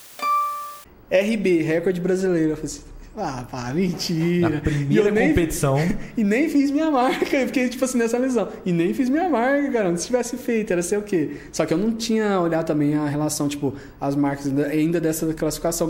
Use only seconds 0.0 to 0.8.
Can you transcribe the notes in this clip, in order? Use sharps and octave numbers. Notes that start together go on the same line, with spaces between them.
D5 D6